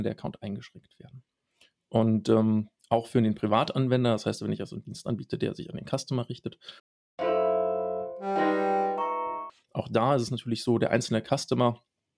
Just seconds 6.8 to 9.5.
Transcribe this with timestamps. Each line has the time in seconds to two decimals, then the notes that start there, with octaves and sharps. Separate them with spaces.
7.19 F#2 E4 F4 A4 C5 E5 F5
8.19 G3
8.36 G#3 D#4 F4 B4 G5 A#6
8.97 E5 A#5 C#6